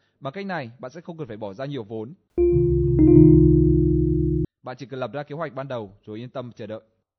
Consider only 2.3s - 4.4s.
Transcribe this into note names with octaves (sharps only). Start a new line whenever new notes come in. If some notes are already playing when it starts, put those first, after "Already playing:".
C2 F4
C3 D#3
C2
C3 D#3
C2 D#4
F4
C3 D#3 D#4
C2